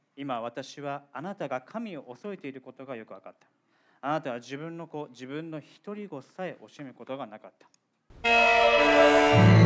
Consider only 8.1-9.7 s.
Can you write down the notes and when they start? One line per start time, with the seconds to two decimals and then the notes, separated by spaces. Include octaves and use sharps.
8.25 A#3 D5 E5 B5
8.77 D3
9.33 A2 E3 F#3 B6 C7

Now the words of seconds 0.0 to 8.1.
今私はあなたが神を恐れていることがよく分かった。あなたは自分の子自分の一人子さえ惜しむことがなかった。